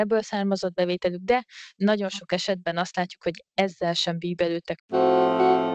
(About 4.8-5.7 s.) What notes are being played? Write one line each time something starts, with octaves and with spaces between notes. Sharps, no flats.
A2 F3 A3 C4 F#4
F#4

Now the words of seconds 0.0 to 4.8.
ebből származott bevételük, de nagyon sok esetben azt látjuk, hogy ezzel sem bíbelődtek,